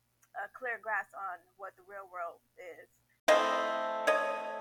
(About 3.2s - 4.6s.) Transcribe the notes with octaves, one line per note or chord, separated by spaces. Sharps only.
E3 A3 C4 D#5 F5
C#5 D#5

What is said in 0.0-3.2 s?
a clear grasp on what the real world is,